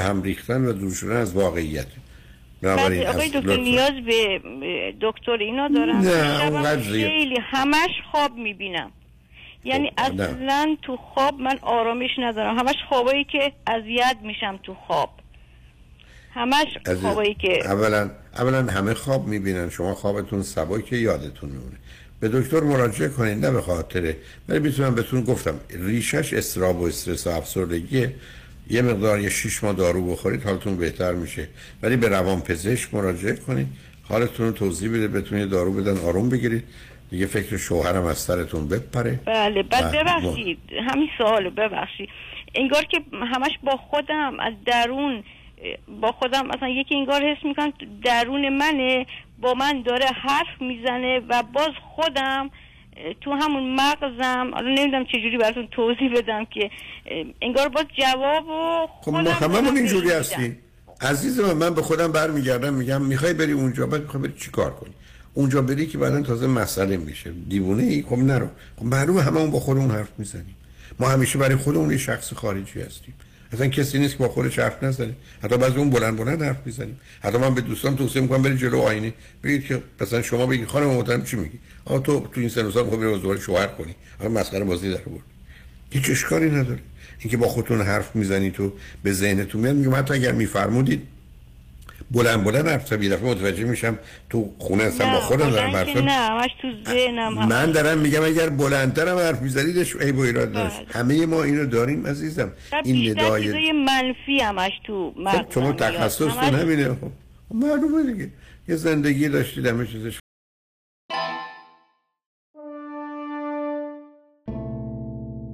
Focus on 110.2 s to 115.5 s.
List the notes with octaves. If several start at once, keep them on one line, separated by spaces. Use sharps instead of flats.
B3 E4 E5 G5 A5 C6 A6
D4 D5
C2 A#2 A3